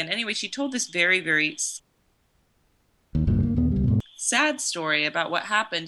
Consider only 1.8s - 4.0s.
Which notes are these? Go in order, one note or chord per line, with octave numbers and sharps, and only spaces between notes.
D#2
F1 D2 G2 A#2
A#3
D#2 A#2 B3
C#2 G3
G#2 B2